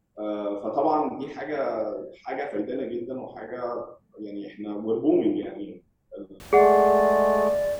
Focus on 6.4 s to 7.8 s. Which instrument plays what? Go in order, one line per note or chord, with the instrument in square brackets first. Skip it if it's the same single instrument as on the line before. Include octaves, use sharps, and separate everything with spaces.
[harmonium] G#3 A3 [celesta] G#4 F#5 [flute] D5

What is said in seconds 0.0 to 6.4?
فطبعا دي حاجة حاجة فايدانا جدا وحاجة يعني إحنا we're يعني